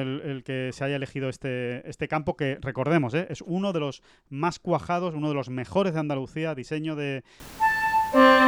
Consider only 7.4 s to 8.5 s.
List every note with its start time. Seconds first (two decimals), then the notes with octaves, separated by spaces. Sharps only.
7.61 A5
8.13 C4 D5